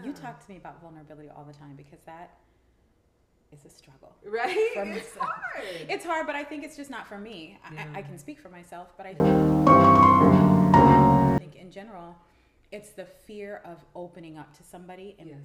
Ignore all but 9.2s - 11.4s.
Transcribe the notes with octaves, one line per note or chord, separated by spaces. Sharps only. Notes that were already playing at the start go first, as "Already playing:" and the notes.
Already playing: D#2 D#3 G3 C4
G2 E3 G3 C4 C#6
C#6
C#6
C6
F#2 D3 G3 A#3
D2 C#3 F#3 A#3 A#5